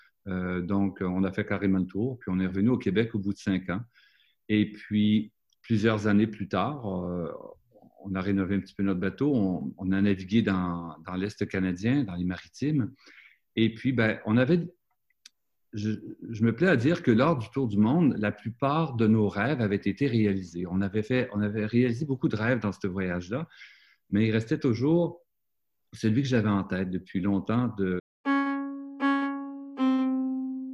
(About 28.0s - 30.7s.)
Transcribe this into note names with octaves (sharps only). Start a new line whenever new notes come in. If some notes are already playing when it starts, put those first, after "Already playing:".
C#4
C#4
C4